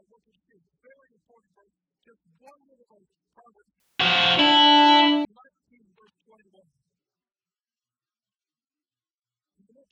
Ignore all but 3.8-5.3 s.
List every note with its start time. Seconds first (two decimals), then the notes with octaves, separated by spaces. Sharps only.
4.00 F3 F#4
4.39 D4 E4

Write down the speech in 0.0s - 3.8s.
I want you to see a very important verse, just one little verse, Proverbs